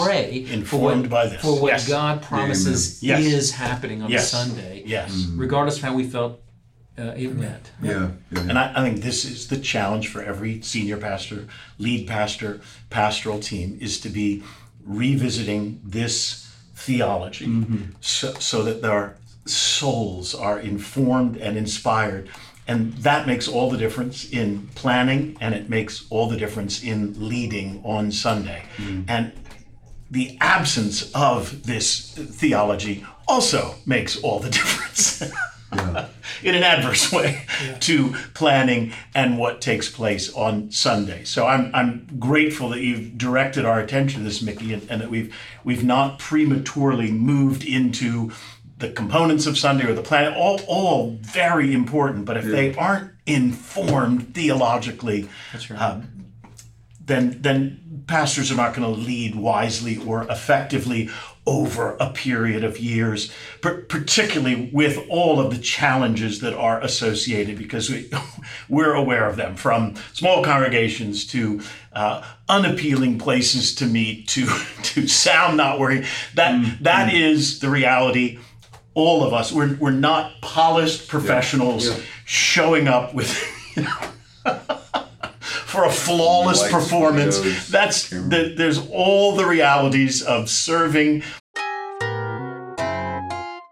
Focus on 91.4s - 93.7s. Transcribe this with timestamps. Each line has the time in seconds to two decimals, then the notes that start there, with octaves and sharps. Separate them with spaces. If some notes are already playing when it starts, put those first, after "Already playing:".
91.56 G4 D#5 E5 G#5
92.01 A2 B3 A#4
92.39 C3 F#4
92.78 F#2 C#3 C4 E4 G#5
93.30 F4 C6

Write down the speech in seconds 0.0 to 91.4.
pray for Informed what, by this. for what Yes. God promises Yes. is happening on Yes. Sunday, Yes. regardless of how we felt uh, it went. Yeah. yeah. And I, I think this is the challenge for every senior pastor, lead pastor, pastoral team is to be revisiting this theology so, so that our souls are informed and inspired. And that makes all the difference in planning and it makes all the difference in leading on Sunday. Mm. And the absence of this theology also makes all the difference in an adverse way to planning and what takes place on Sunday. So I'm, I'm grateful that you've directed our attention to this, Mickey, and, and that we've we've not prematurely moved into the components of Sunday or the planet, All all very important, but if they aren't informed theologically, That's right. uh, then then pastors are not going to lead wisely or effectively over a period of years, par- particularly with all of the challenges that are associated, because we, we're aware of them from small congregations to uh, unappealing places to meet to to sound not worrying. That that is the reality. All of us, we're, we're not polished professionals Yeah. showing up with for a flawless Lights, performance. videos, That's the, there's all the realities of serving